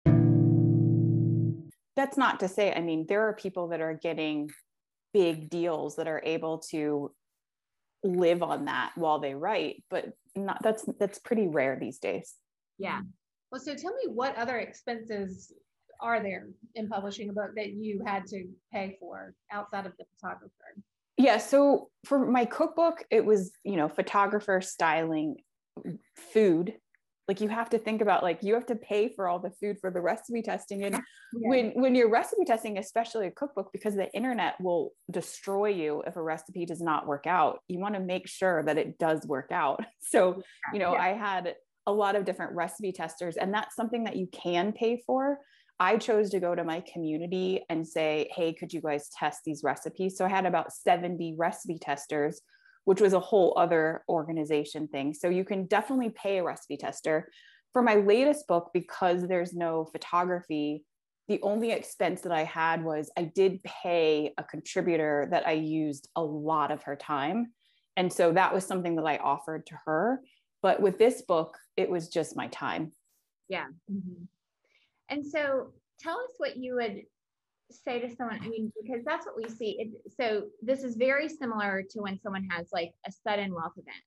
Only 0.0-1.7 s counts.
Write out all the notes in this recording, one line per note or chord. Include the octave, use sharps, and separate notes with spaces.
A#2 D3 E3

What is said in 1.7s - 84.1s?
that's not to say, I mean, there are people that are getting big deals that are able to live on that while they write, but not that's that's pretty rare these days. Yeah. Mm-hmm. Well, so tell me what other expenses are there in publishing a book that you had to pay for outside of the photographer? Yeah, so for my cookbook, it was, you know, photographer, styling, food, like you have to think about like you have to pay for all the food for the recipe testing and yeah. when when you're recipe testing especially a cookbook because the internet will destroy you if a recipe does not work out you want to make sure that it does work out so you know yeah. i had a lot of different recipe testers and that's something that you can pay for I chose to go to my community and say, hey, could you guys test these recipes? So I had about 70 recipe testers which was a whole other organization thing. So you can definitely pay a recipe tester. For my latest book, because there's no photography, the only expense that I had was I did pay a contributor that I used a lot of her time. And so that was something that I offered to her. But with this book, it was just my time. Yeah. Mm-hmm. And so tell us what you would say to someone i mean because that's what we see. It, so this is very similar to when someone has like a sudden wealth event.